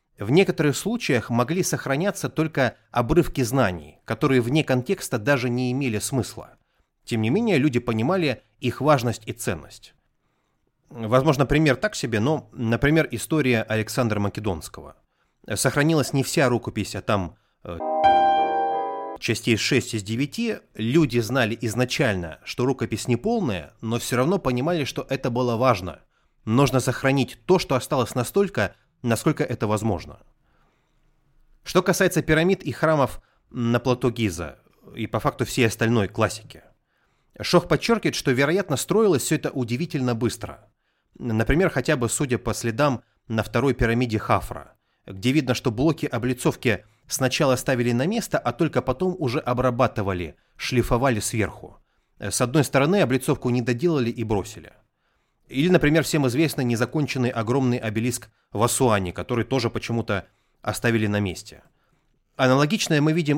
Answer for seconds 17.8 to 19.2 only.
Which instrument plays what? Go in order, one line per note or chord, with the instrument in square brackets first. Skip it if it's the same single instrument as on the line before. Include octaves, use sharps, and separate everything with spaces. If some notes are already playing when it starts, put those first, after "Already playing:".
Already playing: [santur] B3 D#4 G4 C5
[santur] G3 C4 F4 [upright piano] G5
[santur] C#4 E4 G4 A#4
E4 G#4 B4